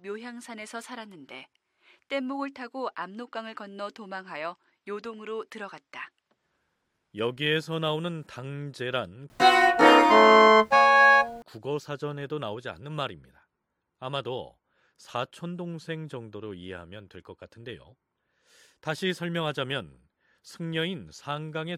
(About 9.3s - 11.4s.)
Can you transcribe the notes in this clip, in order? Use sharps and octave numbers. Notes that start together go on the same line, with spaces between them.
B3 F4 F#4
B3 C#4 D#4 F4 A4 A#4
A3 C6
A#3 C#5 G#5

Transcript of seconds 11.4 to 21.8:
국어 사전에도 나오지 않는 말입니다. 아마도 사촌 동생 정도로 이해하면 될것 같은데요. 다시 설명하자면 승려인 상강의